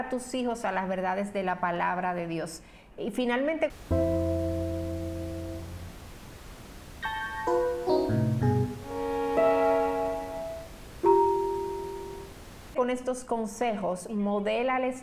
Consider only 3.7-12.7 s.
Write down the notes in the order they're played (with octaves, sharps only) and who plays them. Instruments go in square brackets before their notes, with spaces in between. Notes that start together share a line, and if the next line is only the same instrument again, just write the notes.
[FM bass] F2 [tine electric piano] E4 C5 E5
[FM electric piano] A5 C#6 G6 A#6
F4 B4
C#4 D#4 E4 F#4
A2 C3
G2 B2 G#4
[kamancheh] C#4 A#4
[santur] E5
[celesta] F4 G4 A#5